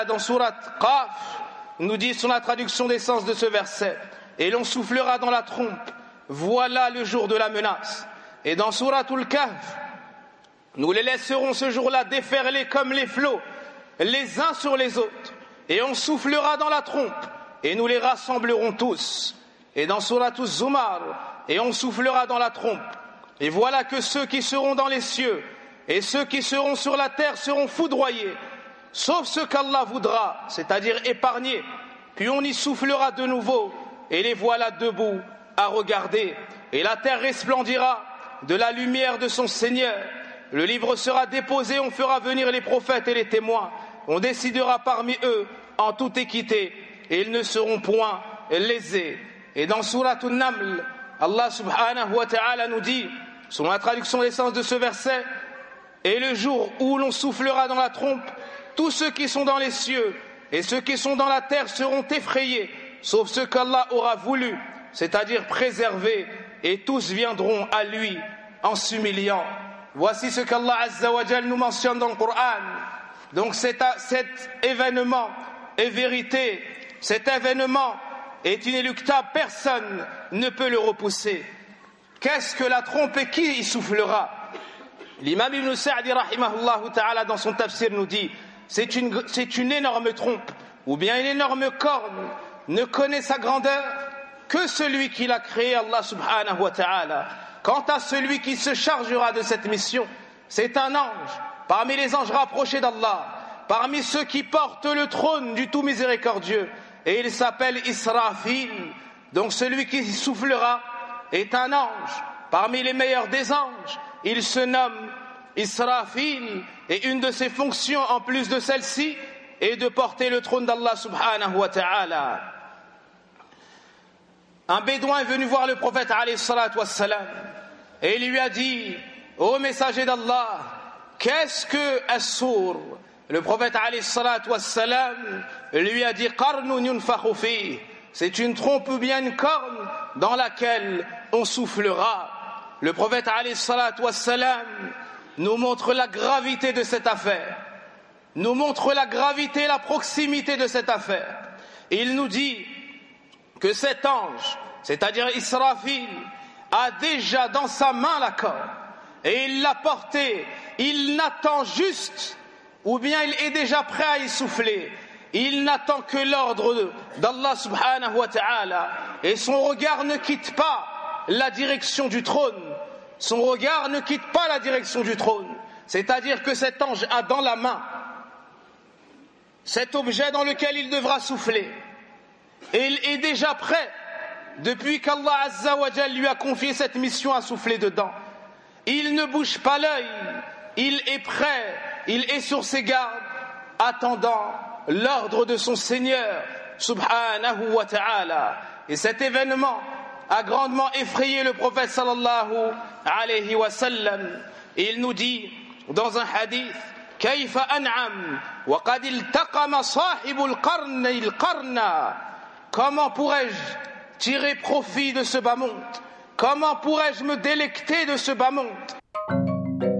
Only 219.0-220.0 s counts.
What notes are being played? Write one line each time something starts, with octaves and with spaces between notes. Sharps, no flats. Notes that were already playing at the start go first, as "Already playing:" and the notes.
D#5 C6 D#6
G#2 C3 E3 F#3 C4 C#5
D#5 C#6
C4
G3 F#4 B4 C5 D5 D#5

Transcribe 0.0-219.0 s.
dans surat Qaf nous dit sur la traduction des sens de ce verset et l'on soufflera dans la trompe. Voilà le jour de la menace et dans surat Kahf nous les laisserons ce jour-là déferler comme les flots les uns sur les autres. Et on soufflera dans la trompe. Et nous les rassemblerons tous et dans surat Zumar et on soufflera dans la trompe et voilà que ceux qui seront dans les cieux et ceux qui seront sur la terre seront foudroyés, sauf ce qu'Allah voudra, c'est-à-dire épargnés. Puis on y soufflera de nouveau, et les voilà debout à regarder, et la terre resplendira de la lumière de son Seigneur. Le livre sera déposé, on fera venir les prophètes et les témoins, on décidera parmi eux en toute équité, et ils ne seront point lésés. Et dans Surat An-Naml, Allah subhanahu wa ta'ala nous dit Selon la traduction des sens de ce verset, et le jour où l'on soufflera dans la trompe, tous ceux qui sont dans les cieux et ceux qui sont dans la terre seront effrayés, sauf ceux qu'Allah aura voulu, c'est-à-dire préservés, et tous viendront à lui en s'humiliant. Voici ce qu'Allah Azzawajal nous mentionne dans le Coran. Donc cet, cet événement est vérité, cet événement est inéluctable, personne ne peut le repousser. Qu'est-ce que la trompe et qui y soufflera? L'imam Ibn Sa'di ta'ala dans son tafsir nous dit c'est une, c'est une énorme trompe ou bien une énorme corne ne connaît sa grandeur que celui qui l'a créé Allah subhanahu wa ta'ala. Quant à celui qui se chargera de cette mission, c'est un ange parmi les anges rapprochés d'Allah, parmi ceux qui portent le trône du tout miséricordieux et il s'appelle Israfil. Donc celui qui soufflera est un ange, parmi les meilleurs des anges. Il se nomme Israfil et une de ses fonctions en plus de celle-ci est de porter le trône d'Allah subhanahu wa ta'ala. Un bédouin est venu voir le prophète alayhi wassalam, et il lui a dit Ô messager d'Allah, qu'est-ce que Assour? Le prophète wassalam, lui a dit c'est une trompe ou bien une corne dans laquelle on soufflera. Le prophète wassalam, nous montre la gravité de cette affaire, nous montre la gravité et la proximité de cette affaire. il nous dit que cet ange, c'est-à-dire Israfil, a déjà dans sa main la corne et il l'a portée, il n'attend juste ou bien il est déjà prêt à y souffler il n'attend que l'ordre d'Allah subhanahu wa ta'ala et son regard ne quitte pas la direction du trône. Son regard ne quitte pas la direction du trône. C'est-à-dire que cet ange a dans la main cet objet dans lequel il devra souffler. Et il est déjà prêt depuis qu'Allah Azza wa lui a confié cette mission à souffler dedans. Il ne bouge pas l'œil, il est prêt, il est sur ses gardes, attendant l'ordre de son Seigneur, subhanahu wa ta'ala. Et cet événement a grandement effrayé le prophète sallallahu alayhi wa sallam. il nous dit dans un hadith, كيف أنعم وقد التقم صاحب القرن القرن Comment pourrais-je tirer profit de ce bas monde Comment pourrais-je me délecter de ce bas monde